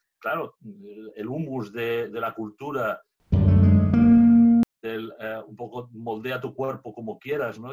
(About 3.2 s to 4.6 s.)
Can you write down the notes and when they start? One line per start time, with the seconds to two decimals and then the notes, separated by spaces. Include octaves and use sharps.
3.32 F#2 D3 G3
3.48 A3
3.63 G#3
3.93 A#3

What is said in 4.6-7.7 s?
del, eh, un poco moldea tu cuerpo como quieras, ¿no?